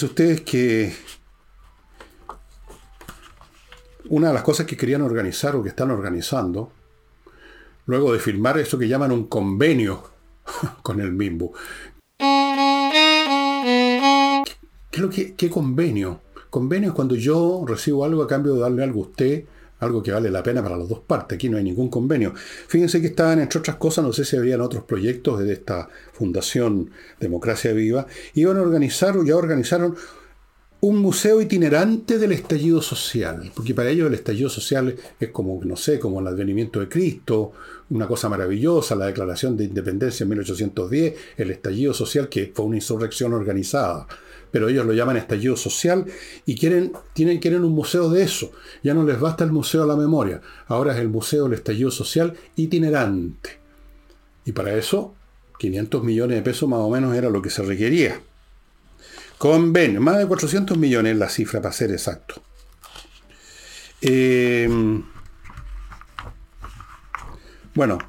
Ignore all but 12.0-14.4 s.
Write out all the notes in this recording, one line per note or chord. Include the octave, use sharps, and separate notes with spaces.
C#4
C#4
D#4
C#4
B3
C#4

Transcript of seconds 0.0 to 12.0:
ustedes que una de las cosas que querían organizar o que están organizando, luego de firmar eso que llaman un convenio con el MIMBU.